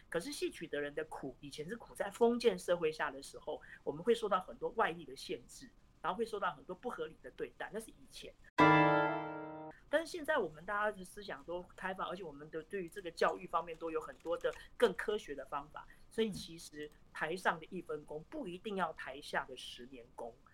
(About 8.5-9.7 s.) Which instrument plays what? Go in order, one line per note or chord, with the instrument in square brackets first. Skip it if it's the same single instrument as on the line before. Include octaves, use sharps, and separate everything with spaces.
[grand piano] D#3 [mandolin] E4 A4 D5 F5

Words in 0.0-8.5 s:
可是戏曲的人的苦，以前是苦在封建社会下的时候，我们会受到很多外力的限制，然后会受到很多不合理的对待，那是以前。